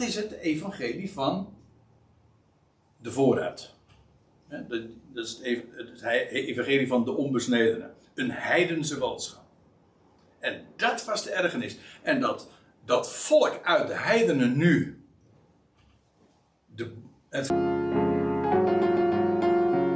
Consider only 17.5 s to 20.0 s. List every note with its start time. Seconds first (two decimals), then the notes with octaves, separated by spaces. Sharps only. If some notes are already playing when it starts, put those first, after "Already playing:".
Already playing: F2 C#3 G#3 F4
17.92 F2 C#3 G#3
18.44 G#4
18.52 G#2 F#3 F#4
18.67 F4
18.82 F4
18.97 F4
19.12 G#2 F#3 F4
19.42 F4
19.72 C#3 F#3